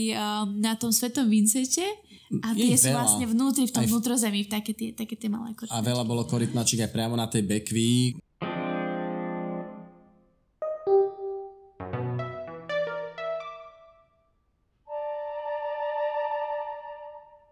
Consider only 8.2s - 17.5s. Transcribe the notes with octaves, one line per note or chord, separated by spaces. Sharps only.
F3 G#3 C4 D4
D#5
G4
F#2
B2
E5
E3
D5
A#4
E5
D6
D5 A5 A#5